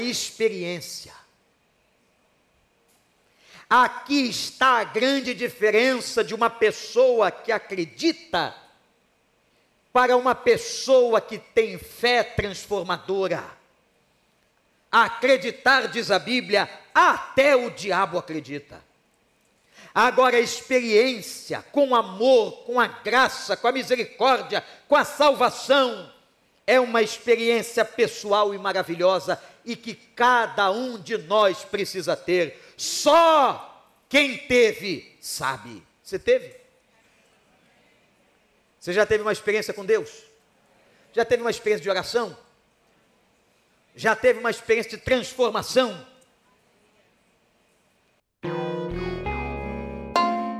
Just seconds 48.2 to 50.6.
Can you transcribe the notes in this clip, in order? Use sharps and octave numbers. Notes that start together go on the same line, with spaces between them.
D#3 F3 B4
E1 F#3 F#4 G#4
C#2 B3 G4 G#4
G3 A#3
A3 C4 C#4 F4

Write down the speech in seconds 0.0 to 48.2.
experiência. Aqui está a grande diferença de uma pessoa que acredita para uma pessoa que tem fé transformadora. Acreditar, diz a Bíblia, até o diabo acredita. Agora, a experiência com amor, com a graça, com a misericórdia, com a salvação, é uma experiência pessoal e maravilhosa e que cada um de nós precisa ter. Só quem teve sabe. Você teve? Você já teve uma experiência com Deus? Já teve uma experiência de oração? Já teve uma experiência de transformação?